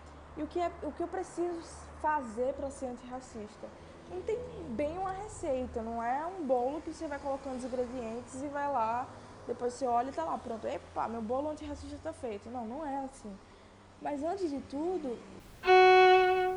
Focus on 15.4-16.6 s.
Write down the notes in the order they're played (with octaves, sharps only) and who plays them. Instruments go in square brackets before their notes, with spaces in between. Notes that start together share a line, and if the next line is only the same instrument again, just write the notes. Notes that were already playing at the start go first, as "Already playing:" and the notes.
[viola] F#4